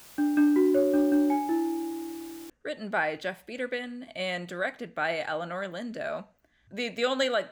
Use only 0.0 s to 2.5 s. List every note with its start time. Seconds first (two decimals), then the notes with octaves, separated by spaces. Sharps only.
0.18 D4
0.37 D4
0.56 F#4
0.74 C#5
0.93 D4
1.12 D4
1.30 G#5
1.49 E4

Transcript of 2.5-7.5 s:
written by Jeff Biederman and directed by Eleanor Lindo. The the only like